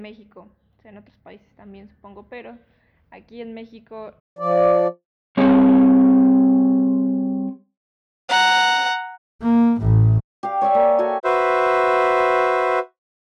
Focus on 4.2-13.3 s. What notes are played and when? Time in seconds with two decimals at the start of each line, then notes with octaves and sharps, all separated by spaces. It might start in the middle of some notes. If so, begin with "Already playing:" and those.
4.39 F3 D5
5.37 G3 C4 G#4 C#5
8.29 F#5 A#5
9.42 A#3
9.80 A1 A2
10.43 G4 F5
10.61 C#5 D5 E5 G#5
10.75 A#3
10.99 F#4 A4 G5 G#5
11.23 F#4 B4 C5 E5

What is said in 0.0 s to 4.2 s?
México, o sea, en otros países también supongo, pero aquí en México